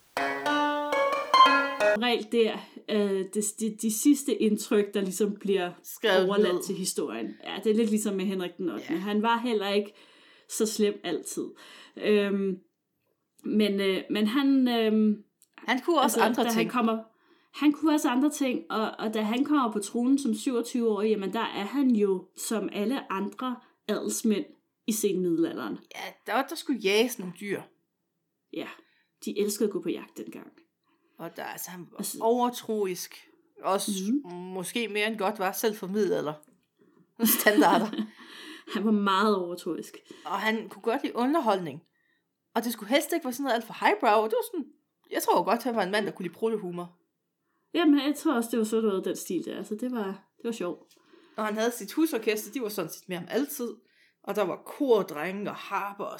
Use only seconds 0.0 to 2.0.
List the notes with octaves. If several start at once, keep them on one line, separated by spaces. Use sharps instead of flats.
C#3
D4
C#5
D5
C6
C#4
G#3